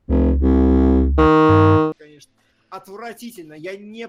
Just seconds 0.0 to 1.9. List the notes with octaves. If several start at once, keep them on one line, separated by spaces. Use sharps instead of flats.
F1 C#2
C2
D#3
G2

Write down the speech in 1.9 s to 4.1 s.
конечно. Отвратительно. Я не